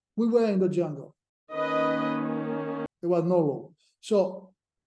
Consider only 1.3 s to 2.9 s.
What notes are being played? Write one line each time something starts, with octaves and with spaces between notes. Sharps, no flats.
D#3 A#3 C#4 B4 D#5